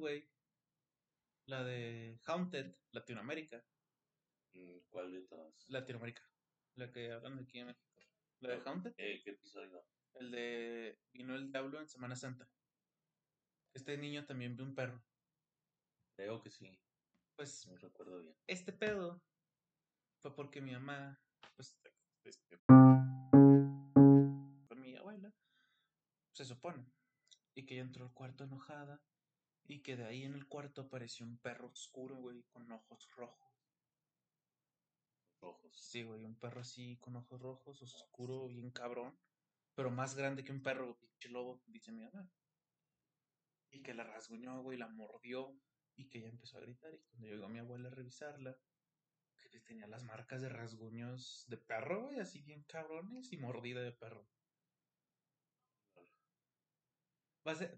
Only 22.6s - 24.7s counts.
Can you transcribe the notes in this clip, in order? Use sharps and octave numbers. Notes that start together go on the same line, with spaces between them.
C3
C#3
C#3